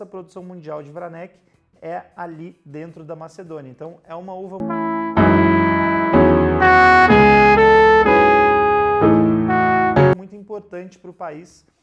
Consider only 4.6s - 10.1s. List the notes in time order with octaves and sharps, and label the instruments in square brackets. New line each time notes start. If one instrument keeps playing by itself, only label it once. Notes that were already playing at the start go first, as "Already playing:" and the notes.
Already playing: [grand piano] E3 A3 C#4
[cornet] E4
[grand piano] F#2 E3 G#3 D#4 [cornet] E4
[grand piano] E2 D#3 F#3 C#4 G#4
[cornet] F#4
[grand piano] C#2 C#3 G#3 B3 [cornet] G#4
[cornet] A4
[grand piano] G#2 F#3 C#4 E4 B4 [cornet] G#4
[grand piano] A2 E3 A3 D#4
[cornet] F#4
[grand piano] C#3 F#3 C#4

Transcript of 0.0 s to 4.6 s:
produção mundial de Vranek é ali dentro da Macedônia. Então é uma uva